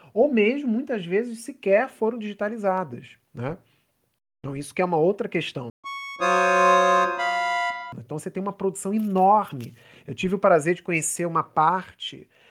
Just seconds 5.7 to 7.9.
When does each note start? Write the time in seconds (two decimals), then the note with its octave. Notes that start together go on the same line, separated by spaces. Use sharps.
5.85 C#6
6.21 F#3 F4 C5 C#5 D#6
7.18 F5 B5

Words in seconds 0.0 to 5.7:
ou mesmo muitas vezes sequer foram digitalizadas, né? Então, isso que é uma outra questão.